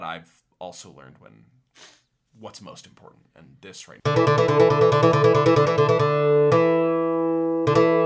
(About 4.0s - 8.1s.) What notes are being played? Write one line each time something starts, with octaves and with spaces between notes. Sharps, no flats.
D3
E3
D3
E3
D3
E3
D3
E3
D3
E3
D3
E3
D3
E3
D3
E3
D3
E3
D3
E3
D3
E3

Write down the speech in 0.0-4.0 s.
I've also learned when what's most important, and this right